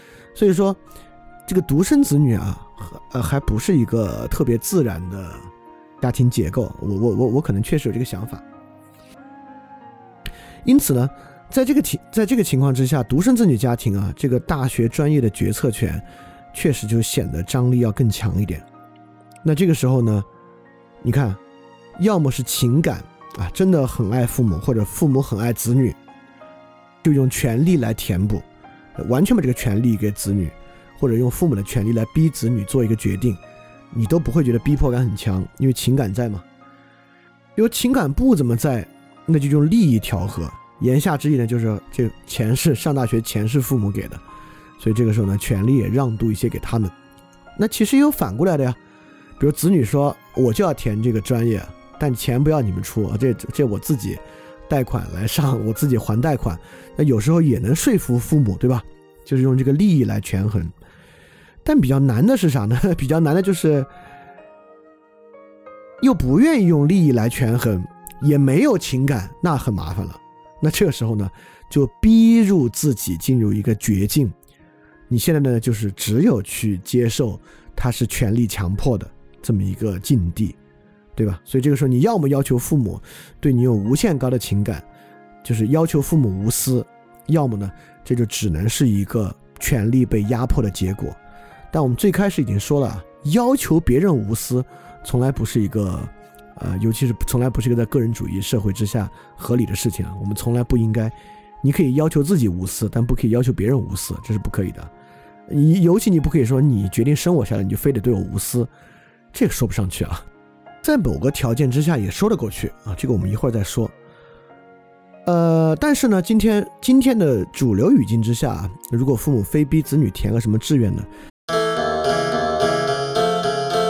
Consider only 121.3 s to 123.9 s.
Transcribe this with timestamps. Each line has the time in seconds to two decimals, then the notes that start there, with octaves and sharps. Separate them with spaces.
121.49 E3 A3
121.77 D#2
122.05 C#3 E3
122.32 D#2
122.60 C#3 E3
122.88 C#3
123.15 F3 A3
123.43 C#3
123.70 F3 A3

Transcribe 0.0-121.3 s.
所以说，这个独生子女啊，呃，还不是一个特别自然的家庭结构。我我我我可能确实有这个想法。因此呢，在这个情在这个情况之下，独生子女家庭啊，这个大学专业的决策权，确实就显得张力要更强一点。那这个时候呢，你看，要么是情感啊，真的很爱父母，或者父母很爱子女，就用权力来填补，完全把这个权利给子女，或者用父母的权利来逼子女做一个决定，你都不会觉得逼迫感很强，因为情感在嘛。因为情感不怎么在。那就用利益调和，言下之意呢，就是这钱是上大学钱是父母给的，所以这个时候呢，权利也让渡一些给他们。那其实也有反过来的呀，比如子女说我就要填这个专业，但钱不要你们出，这这我自己贷款来上，我自己还贷款。那有时候也能说服父母，对吧？就是用这个利益来权衡。但比较难的是啥呢？比较难的就是又不愿意用利益来权衡。也没有情感，那很麻烦了。那这个时候呢，就逼入自己进入一个绝境。你现在呢，就是只有去接受他是权力强迫的这么一个境地，对吧？所以这个时候，你要么要求父母对你有无限高的情感，就是要求父母无私；要么呢，这就只能是一个权力被压迫的结果。但我们最开始已经说了，要求别人无私，从来不是一个。呃，尤其是从来不是一个在个人主义社会之下合理的事情啊。我们从来不应该，你可以要求自己无私，但不可以要求别人无私，这是不可以的。你尤其你不可以说你决定生我下来，你就非得对我无私，这个说不上去啊。在某个条件之下也说得过去啊，这个我们一会儿再说。呃，但是呢，今天今天的主流语境之下，如果父母非逼子女填个什么志愿呢，